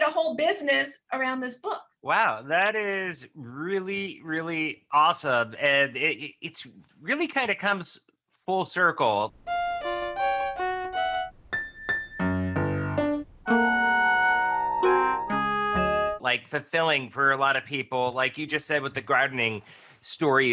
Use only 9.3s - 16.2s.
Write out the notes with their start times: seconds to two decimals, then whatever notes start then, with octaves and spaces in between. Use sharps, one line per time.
9.47 F5
9.83 F4 D5
10.17 C#5 G5
10.57 F#4
10.94 E5 F#5
11.53 A6
11.89 A6
12.20 F#2
12.56 G1
12.98 D4
13.48 C2 A3 A#3 F#5 A5 A#5
14.83 C4 F#4 A#4 G#5
15.30 C#3 G#3 G#4
15.74 D2 F#3 D#5 E7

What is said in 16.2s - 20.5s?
like fulfilling for a lot of people, like you just said with the gardening story